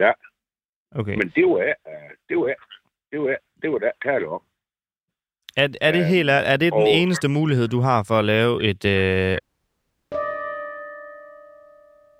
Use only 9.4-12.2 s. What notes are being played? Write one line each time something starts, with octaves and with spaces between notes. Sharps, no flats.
D5 D#5